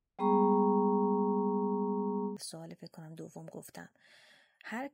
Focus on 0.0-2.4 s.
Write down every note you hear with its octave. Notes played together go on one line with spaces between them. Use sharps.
G3 G#3 B3 G#4 A#5 C#6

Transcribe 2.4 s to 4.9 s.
سوال فکر کنم دوم گفتم. هر